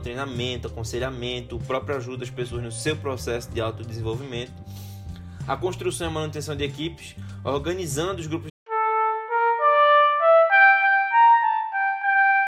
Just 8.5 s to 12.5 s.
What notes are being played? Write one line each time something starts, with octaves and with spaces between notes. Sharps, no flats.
A4
A#4
D5
E5
G5
G5
A#5
A5
G5
G5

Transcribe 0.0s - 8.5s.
treinamento, aconselhamento, própria ajuda às pessoas no seu processo de autodesenvolvimento, a construção e manutenção de equipes, organizando os grupos